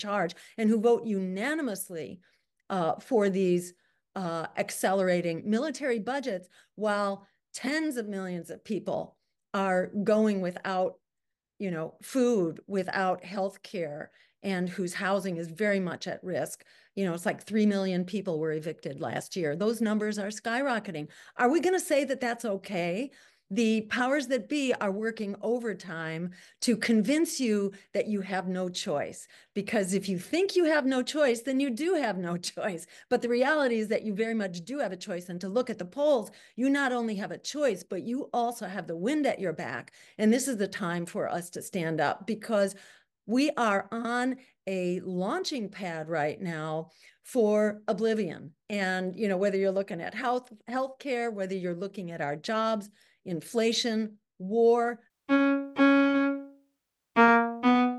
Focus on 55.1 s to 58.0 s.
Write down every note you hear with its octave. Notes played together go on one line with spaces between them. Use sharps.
C#4
C#4
A#3
B3